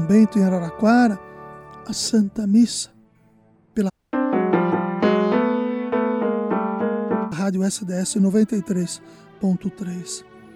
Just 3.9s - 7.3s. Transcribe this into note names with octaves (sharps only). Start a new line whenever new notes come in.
C4 D4
F#3 G#3
F3 G3
F3 G3
F#3 G#3
A3 B3
A3 B3
G#3 A#3
G3 A3
G#3 A#3
G3 A3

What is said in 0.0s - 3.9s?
Bento em Araraquara, a Santa Missa, pela